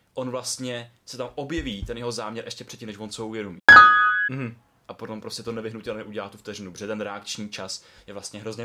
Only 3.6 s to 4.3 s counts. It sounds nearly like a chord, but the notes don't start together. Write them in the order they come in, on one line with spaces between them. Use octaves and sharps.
G#6 F#6 D#6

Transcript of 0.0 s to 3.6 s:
on vlastně se tam objeví, ten jeho záměr ještě předtím, než on co uvědomí.